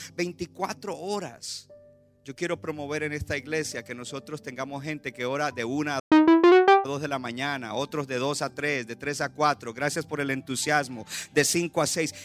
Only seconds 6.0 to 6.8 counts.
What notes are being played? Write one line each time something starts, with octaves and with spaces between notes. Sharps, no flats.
D#4
E4
F4
F#4
G4